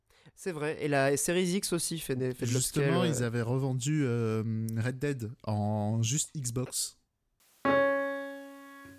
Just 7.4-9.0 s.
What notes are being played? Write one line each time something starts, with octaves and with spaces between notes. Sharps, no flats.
C#4